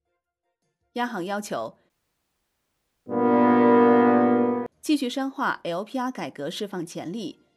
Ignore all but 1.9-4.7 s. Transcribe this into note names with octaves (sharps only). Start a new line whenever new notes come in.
G2 A#2 A#3 B3